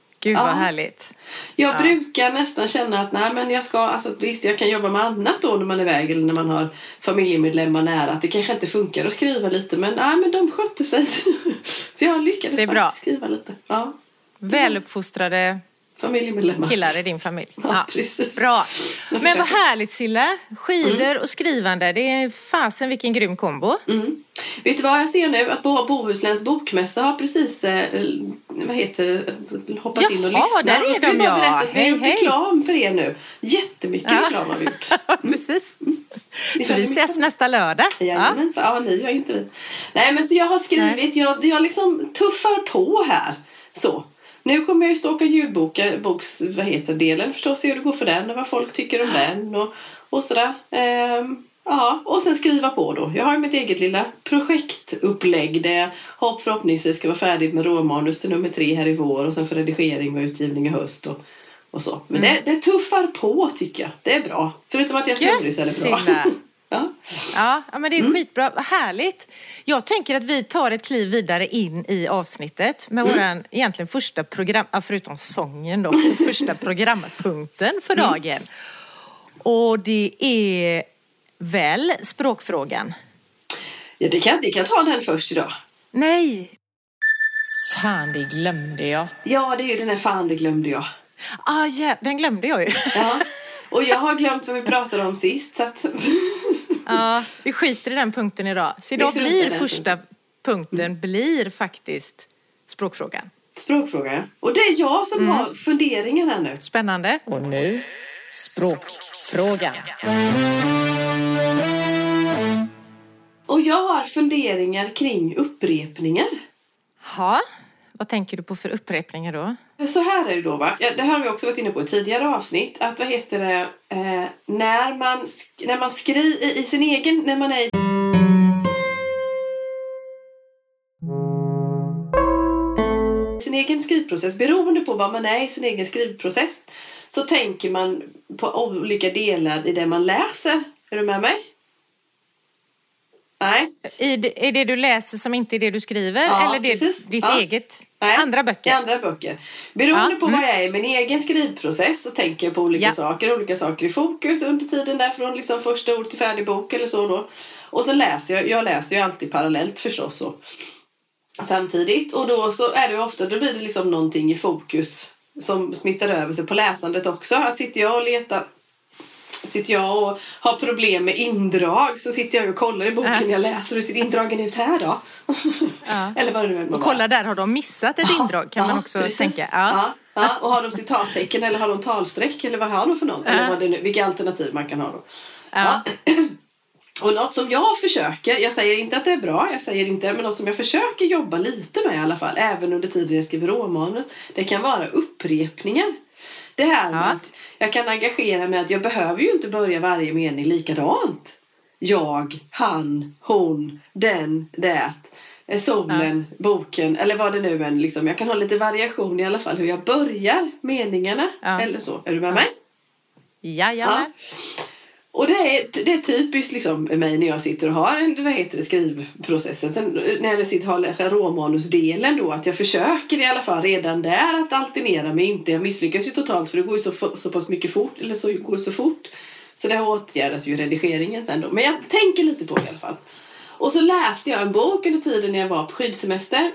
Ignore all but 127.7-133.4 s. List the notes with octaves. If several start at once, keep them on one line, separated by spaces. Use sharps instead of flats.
G3
F#3
C5
C#3 E3
G#1 E4 C5 C#5
A3 C4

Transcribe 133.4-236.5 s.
sin egen skrivprocess. Beroende på vad man är i sin egen skrivprocess. Så tänker man på olika delar i det man läser. Är du med mig? Nej. I det, är det du läser som inte är det du skriver? Ja, eller det, precis. ditt Ja. eget? Nej, Andra böcker? Andra böcker. Beroende Ja, på mm. vad jag är i min egen skrivprocess så tänker jag på olika Ja. saker. Olika saker i fokus under tiden där från liksom första ord till färdig bok eller så då. Och sen läser jag, jag läser ju alltid parallellt förstås så. Samtidigt och då så är det ofta, då blir det liksom någonting i fokus som smittar över sig på läsandet också. Att sitter jag och letar Sitter jag och har problem med indrag så sitter jag och kollar i boken Ja. jag läser. Hur ser indragen ut här då? Ja. Eller vad det nu må Och kolla där, har de missat ett indrag? Kan man också precis. tänka. Ja. Ja. Ja, och har de citattecken eller har de talstreck eller vad har de för något? Eller Ja. vad det nu, vilka alternativ man kan ha då. Ja. Och något som jag försöker, jag säger inte att det är bra, jag säger inte, men något som jag försöker jobba lite med i alla fall, även under tiden jag skriver romanen, det kan vara upprepningar. Det här med Ja. att jag kan engagera mig att jag behöver ju inte börja varje mening likadant. Jag, han, hon, den, det, eh, solen, boken eller vad det nu än liksom. Jag kan ha lite variation i alla fall hur jag börjar meningarna Ja. eller så. Är du med mig? Jajamän. Och det är, det är typiskt liksom mig när jag sitter och har en vad heter det, skrivprocessen. Sen eh, när jag sitter och har råmanusdelen då att jag försöker i alla fall redan där att alternera mig inte. Jag misslyckas ju totalt för det går ju så, så pass mycket fort eller så går så fort. Så det åtgärdas ju i redigeringen sen då. Men jag tänker lite på det i alla fall. Och så läste jag en bok under tiden när jag var på skidsemester.